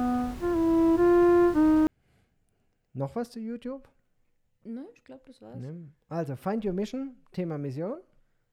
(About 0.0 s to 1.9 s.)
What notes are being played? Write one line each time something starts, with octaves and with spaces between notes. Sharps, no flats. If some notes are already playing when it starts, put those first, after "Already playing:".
Already playing: B3
F4
E4
F4
D#4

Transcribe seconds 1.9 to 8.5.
Noch was zu YouTube? Ne, ich glaube, das war's. Ne? Also, Find Your Mission, Thema Mission.